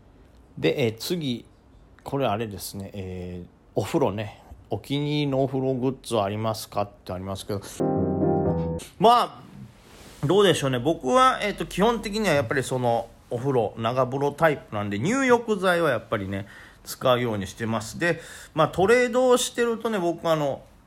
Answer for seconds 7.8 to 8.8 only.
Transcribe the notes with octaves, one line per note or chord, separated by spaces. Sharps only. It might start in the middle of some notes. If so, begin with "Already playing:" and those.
Already playing: D#3 G3 C4 F4
F#2
D#3 G3 C4 F4
E2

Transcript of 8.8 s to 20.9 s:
まあどうでしょうね。僕は、えーと、基本的にはやっぱりそのお風呂長風呂タイプなんで入浴剤はやっぱりね使うようにしてます。でまあトレードをしてるとね僕あの